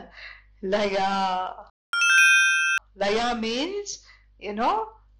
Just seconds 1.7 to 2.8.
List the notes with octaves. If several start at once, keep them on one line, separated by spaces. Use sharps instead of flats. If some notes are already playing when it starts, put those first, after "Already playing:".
F6
E7
G6
D#7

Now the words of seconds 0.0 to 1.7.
Laya.